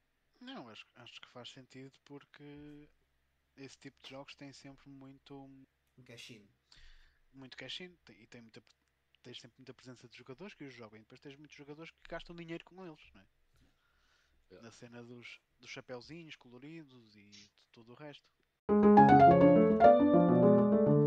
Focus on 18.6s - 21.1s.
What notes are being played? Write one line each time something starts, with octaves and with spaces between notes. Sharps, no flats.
G#3
G#3
C#3 G#5
F#5
C#3
F5
F3 C#5
D4 C#5
A3
A3
F5
B3 D5
D4
F3
B2
G#3
G#3
A3
D3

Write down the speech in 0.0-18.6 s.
Não, acho, acho que faz sentido porque esse tipo de jogos tem sempre muito, Um cash-in. muito cash-in e tem muita, tens sempre muita presença de jogadores que os jogam e depois tens muitos jogadores que gastam dinheiro com eles, não é? Yeah. Na cena dos, dos chapeuzinhos coloridos e de tudo o resto.